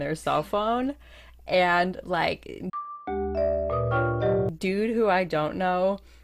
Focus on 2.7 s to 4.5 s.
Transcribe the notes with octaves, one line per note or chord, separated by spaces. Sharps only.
D6
D2 G#3 G4
D5 E5
A#2 B4 D#6
D4 F4 C#5 G5 C#6 F6
G#2 C3 F#3 G4 D5 D#5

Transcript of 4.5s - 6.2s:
dude who I don't know